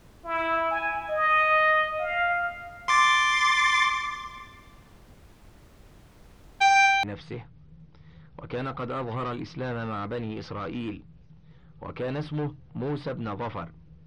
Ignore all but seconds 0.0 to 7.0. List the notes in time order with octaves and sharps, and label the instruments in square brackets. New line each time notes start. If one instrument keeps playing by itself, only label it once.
[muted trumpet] E4
G#5
D#5
F5
[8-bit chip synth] C6 D6 A6
[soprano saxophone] G5